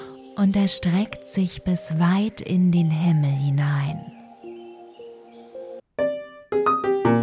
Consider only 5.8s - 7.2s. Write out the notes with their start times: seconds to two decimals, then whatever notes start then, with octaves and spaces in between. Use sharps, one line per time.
5.99 D5
6.52 G#4
6.66 D#6
6.84 G4
7.05 A#2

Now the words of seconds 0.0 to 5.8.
und erstreckt sich bis weit in den Himmel hinein.